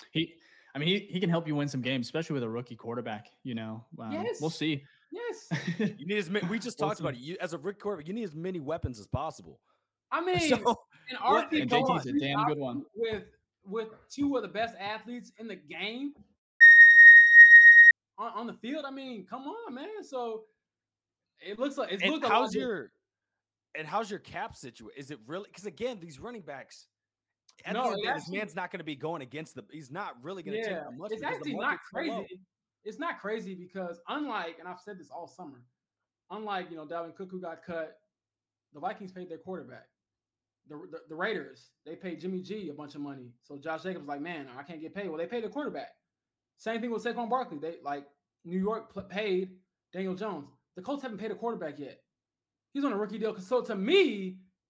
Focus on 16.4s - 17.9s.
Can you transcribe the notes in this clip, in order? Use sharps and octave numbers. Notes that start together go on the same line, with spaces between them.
A#6